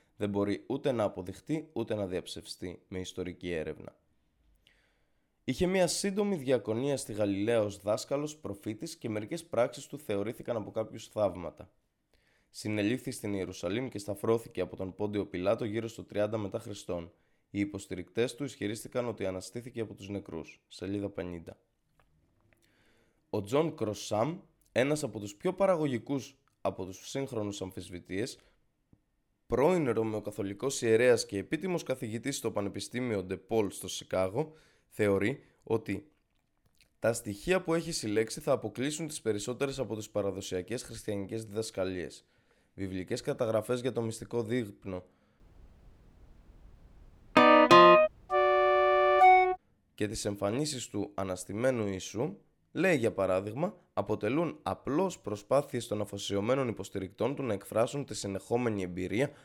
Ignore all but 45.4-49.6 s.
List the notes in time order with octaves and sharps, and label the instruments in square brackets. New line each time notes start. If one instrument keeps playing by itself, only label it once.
[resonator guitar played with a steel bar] B3 [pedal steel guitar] D#4 D5
[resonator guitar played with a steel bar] F3 [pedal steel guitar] D#5
[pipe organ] F#4 D5
[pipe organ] F#4 [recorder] F#5